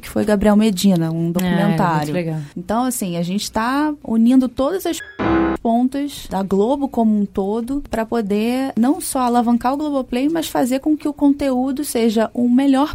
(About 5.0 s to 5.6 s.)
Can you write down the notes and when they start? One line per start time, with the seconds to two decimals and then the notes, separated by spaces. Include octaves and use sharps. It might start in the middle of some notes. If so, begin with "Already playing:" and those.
Already playing: G#6
5.19 C2 C3 E3 G#3